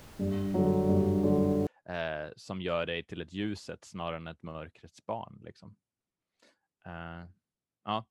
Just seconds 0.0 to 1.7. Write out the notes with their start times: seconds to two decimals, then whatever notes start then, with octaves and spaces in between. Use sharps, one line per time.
0.19 G2
0.54 D3 F#3
0.89 G2
1.23 D3 F#3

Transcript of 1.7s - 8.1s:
eh, som gör dig till ett ljuset snarare än ett mörkrets barn. Liksom. Eh, ja,